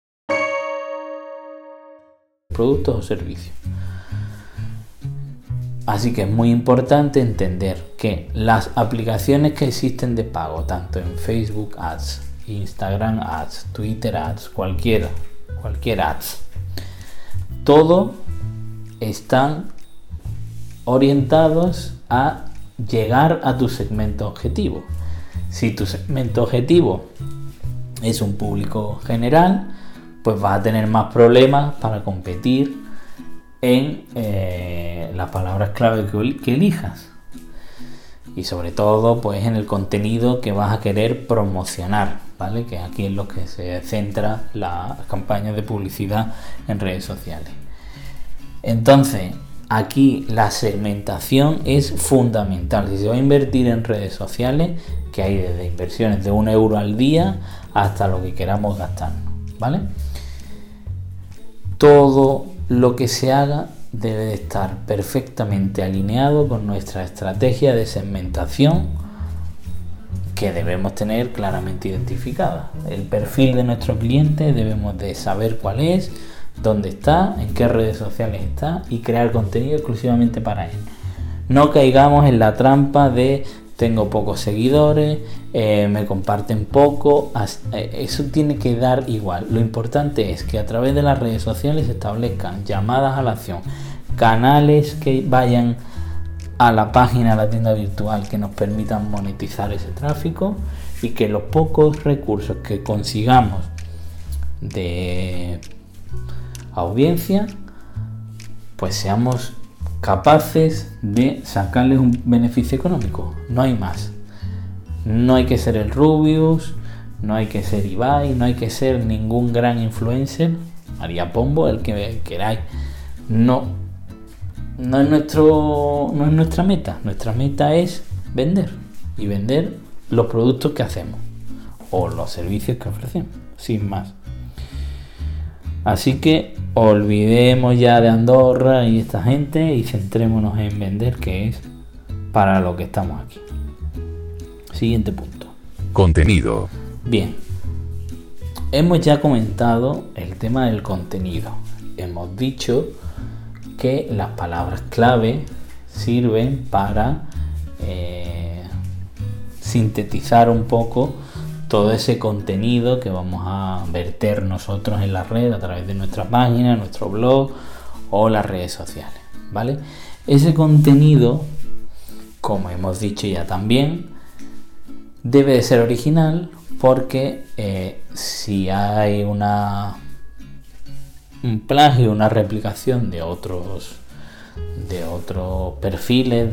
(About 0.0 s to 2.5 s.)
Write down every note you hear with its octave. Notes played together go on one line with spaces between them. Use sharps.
D#4 C#5 C#7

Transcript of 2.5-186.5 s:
productos o servicios. Así que es muy importante entender que las aplicaciones que existen de pago, tanto en Facebook Ads, Instagram Ads, Twitter Ads, cualquiera, cualquier Ads, todo están orientados a llegar a tu segmento objetivo. Si tu segmento objetivo es un público general, pues vas a tener más problemas para competir en eh, las palabras clave que, elijas. Y sobre todo, pues en el contenido que vas a querer promocionar, ¿vale? Que aquí es lo que se centra la campaña de publicidad en redes sociales. Entonces, aquí la segmentación es fundamental. Si se va a invertir en redes sociales, que hay desde inversiones de un euro al día hasta lo que queramos gastar, ¿vale? todo lo que se haga debe de estar perfectamente alineado con nuestra estrategia de segmentación que debemos tener claramente identificada. El perfil de nuestro cliente debemos de saber cuál es, dónde está, en qué redes sociales está y crear contenido exclusivamente para él. No caigamos en la trampa de tengo pocos seguidores, eh, me comparten poco, eh, eso tiene que dar igual. Lo importante es que a través de las redes sociales se establezcan llamadas a la acción, canales que vayan a la página, a la tienda virtual que nos permitan monetizar ese tráfico y que los pocos recursos que consigamos de audiencia pues seamos capaces de sacarles un beneficio económico. No hay más. No hay que ser el Rubius, no hay que ser Ibai, no hay que ser ningún gran influencer, María Pombo, el que queráis. No, no es, nuestro, no es nuestra meta. Nuestra meta es vender y vender los productos que hacemos o los servicios que ofrecemos, sin más. Así que olvidemos ya de Andorra y esta gente y centrémonos en vender, que es para lo que estamos aquí. Siguiente punto. Contenido. Bien. Hemos ya comentado el tema del contenido. Hemos dicho que las palabras clave sirven para eh, sintetizar un poco todo ese contenido que vamos a verter nosotros en la red a través de nuestra página, nuestro blog o las redes sociales, ¿vale? Ese contenido, como hemos dicho ya también, debe de ser original porque eh, si hay una un plagio, una replicación de otros de otros perfiles,